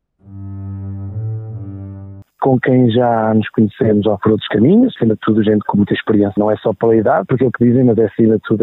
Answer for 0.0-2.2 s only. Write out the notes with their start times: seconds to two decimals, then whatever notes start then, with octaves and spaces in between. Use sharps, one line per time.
0.22 G2
1.09 A2
1.53 G2